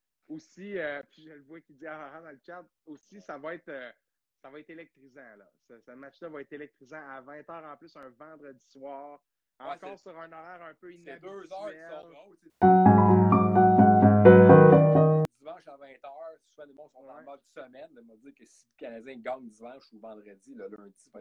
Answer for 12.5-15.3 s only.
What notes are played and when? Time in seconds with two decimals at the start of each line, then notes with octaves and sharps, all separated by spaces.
12.62 F#3 F#5
12.86 G#2 G#5
12.98 B5
13.08 F#3 A#5
13.32 G#2 D6
13.55 F#3 F#5
13.78 G#2 F#5
14.02 G#2
14.25 F#3 B4
14.49 D#3 B4
14.72 D#3 D5
14.95 D#3 D#5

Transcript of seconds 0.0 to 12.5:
aussi, euh, puis je le vois qui dit ah, ah, dans le chat, aussi, ça va être euh, ça va être électrisant. Là. Ce, match-là va être électrisant à 20h en plus, un vendredi soir. Encore sur un horaire un peu inhabituel. C'est deux heures qui sont drôles.